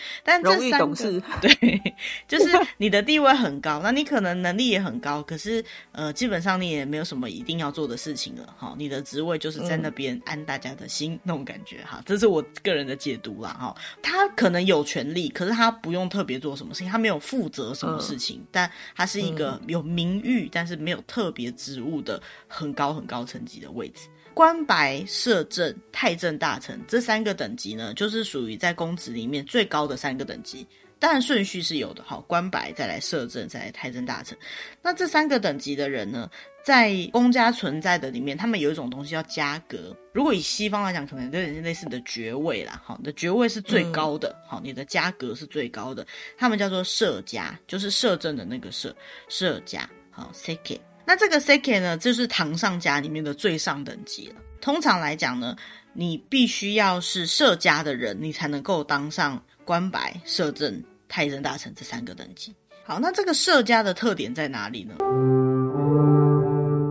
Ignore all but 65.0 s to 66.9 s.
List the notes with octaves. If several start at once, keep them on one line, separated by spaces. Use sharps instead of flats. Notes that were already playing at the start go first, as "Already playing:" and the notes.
Already playing: G4
C3
D3 G#4
A#4
G4
D3
G#4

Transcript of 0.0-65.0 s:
嗯、但这三个董事， 对，就是你的地位很高，那你可能能力也很高，可是呃，基本上你也没有什么一定要做的事情了。哈，你的职位就是在那边安大家的心、嗯、那种感觉。哈，这是我个人的解读啦。哈，他可能有权利，可是他不用特别做什么事情，他没有负责什么事情，嗯、但他是一个有名誉，但是没有特别职务的很高很高层级的位置。官白、摄政、太政大臣这三个等级呢，就是属于在公职里面最高的三个等级。当然顺序是有的，好，官白再来摄政，再来太政大臣。那这三个等级的人呢，在公家存在的里面，他们有一种东西叫家格。如果以西方来讲，可能有点类似的爵位啦，好，你的爵位是最高的，好，你的家格是最高的，他们叫做摄家，就是摄政的那个摄，摄家，好，seke。那这个 seke 呢，就是堂上家里面的最上等级了。通常来讲呢，你必须要是社家的人，你才能够当上官白、摄政。太政大臣这三个等级，好，那这个社家的特点在哪里呢？